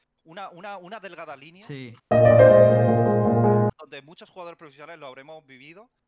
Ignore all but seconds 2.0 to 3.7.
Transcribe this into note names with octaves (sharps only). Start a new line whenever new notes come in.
A#2 D#5
D5
A#2
C5 D#5
G#3
A#2
A#2
G#3
A#2
G#3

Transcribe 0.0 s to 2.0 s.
una, una, una delgada línea Sí.